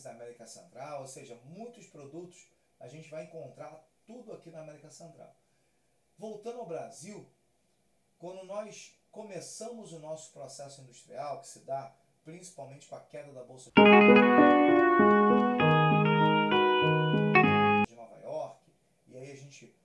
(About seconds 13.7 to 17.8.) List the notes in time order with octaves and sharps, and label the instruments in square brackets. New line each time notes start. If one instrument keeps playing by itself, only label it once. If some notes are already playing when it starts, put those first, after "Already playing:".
[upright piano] G#3 [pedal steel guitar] A#4
[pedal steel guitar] G#4
F#4
G#4
[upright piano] B3
[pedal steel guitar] G#4
F#4
[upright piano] D4
F4
G#3
B3
[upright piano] D#3 [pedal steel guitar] G#4
[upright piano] G#3
[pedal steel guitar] A#4
[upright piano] D#4
[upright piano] F#4 [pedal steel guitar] B4
[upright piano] D#3
G#3
[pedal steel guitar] F#4
[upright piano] G#2 [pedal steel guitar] G#4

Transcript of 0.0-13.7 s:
da América Central, ou seja, muitos produtos a gente vai encontrar tudo aqui na América Central. Voltando ao Brasil, quando nós começamos o nosso processo industrial, que se dá principalmente com a queda da Bolsa